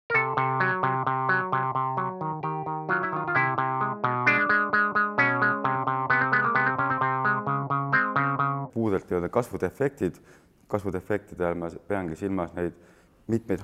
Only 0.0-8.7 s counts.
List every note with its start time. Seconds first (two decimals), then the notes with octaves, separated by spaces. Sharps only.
0.10 A#4
0.14 C3 A4
0.37 C3
0.60 F#3
0.83 C3
1.07 C3
1.29 F#3
1.52 C3
1.75 C3
1.97 F#3
2.21 D#3
2.43 D#3 G4
2.66 D#3
2.89 F#3 F4
3.03 E4
3.13 D#3 F4
3.28 F4
3.35 C3 E4
3.58 C3
3.81 G#3
4.04 B2
4.26 G#3 D4
4.49 G#3
4.73 G#3
4.95 G#3
5.18 B2 C#4
5.42 G#3
5.64 C3
5.87 C3
6.10 C3 B3
6.21 C4
6.32 G#3 B3
6.45 A#3
6.55 C3 B3
6.66 C4
6.78 C3 C#4
6.90 C4
7.01 C3
7.25 G#3
7.47 C#3
7.70 C#3
7.93 G#3 C4
8.16 C#3
8.39 C#3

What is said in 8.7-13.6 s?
puudelt nii-öelda kasvudefektid, kasvudefektide all ma peangi silmas neid mitmeid